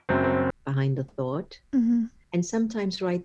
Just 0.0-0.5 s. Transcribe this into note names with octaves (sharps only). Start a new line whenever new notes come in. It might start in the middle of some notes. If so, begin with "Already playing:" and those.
F#1 F#2 F#3 C4
C4